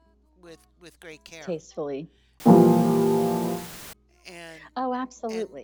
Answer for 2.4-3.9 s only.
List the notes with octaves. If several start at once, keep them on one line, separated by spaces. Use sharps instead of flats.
A#2 E3 F3 G3